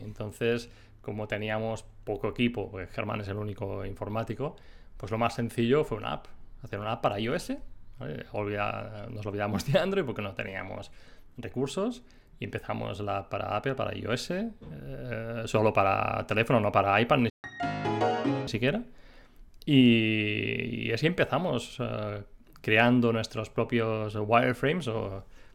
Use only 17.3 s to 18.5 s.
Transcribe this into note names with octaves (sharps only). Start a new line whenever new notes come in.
A#6
G#1 F5
A2 G#4 G#5
A#3 G#4 A#4 C#5 D#5 F#5
C3 C4 C#4 G#4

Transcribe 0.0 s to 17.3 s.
Entonces, como teníamos poco equipo, porque Germán es el único informático, pues lo más sencillo fue una app. Hacer una app para iOS. Nos olvidamos de Android porque no teníamos recursos y empezamos la para Apple, para iOS, eh, solo para teléfono, no para iPad ni